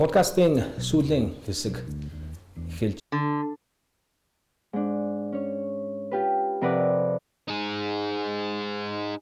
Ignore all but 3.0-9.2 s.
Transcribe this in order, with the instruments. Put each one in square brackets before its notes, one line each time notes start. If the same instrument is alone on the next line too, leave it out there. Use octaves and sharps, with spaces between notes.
[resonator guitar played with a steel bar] D3
[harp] G#2 D4
C#4 C#5
F4 G4 B4
F2 C3 A#4 B4 D5 F#5
[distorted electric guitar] D#4 G#4